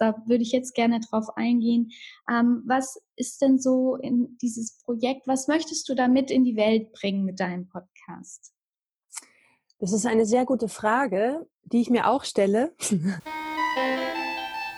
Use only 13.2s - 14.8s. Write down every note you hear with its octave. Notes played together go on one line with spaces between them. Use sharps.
D#4
B5
C4
E4
A5
G5
A5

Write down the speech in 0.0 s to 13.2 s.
Da würde ich jetzt gerne drauf eingehen. Ähm, was ist denn so in dieses Projekt? Was möchtest du damit in die Welt bringen mit deinem Podcast? Das ist eine sehr gute Frage, die ich mir auch stelle,